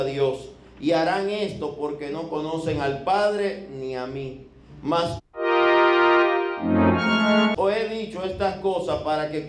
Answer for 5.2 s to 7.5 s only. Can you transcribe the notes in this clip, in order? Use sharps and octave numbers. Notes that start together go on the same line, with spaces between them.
F4 G4 A#4 D#5
F#2 F3 A3 C4 C#4 D#4
G#3 A3 C#6 F6